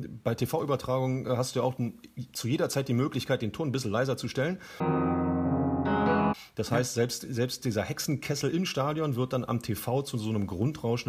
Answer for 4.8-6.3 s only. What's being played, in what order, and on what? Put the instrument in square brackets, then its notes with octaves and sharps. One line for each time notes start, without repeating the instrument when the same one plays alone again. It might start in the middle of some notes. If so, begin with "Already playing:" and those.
Already playing: [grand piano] F2 F#3 [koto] D#3
[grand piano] F2
C#3
[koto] F#3 [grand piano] G#3
[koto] E3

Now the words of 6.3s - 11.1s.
Das ja. heißt, selbst, selbst dieser Hexenkessel im Stadion wird dann am TV zu so einem Grundrauschen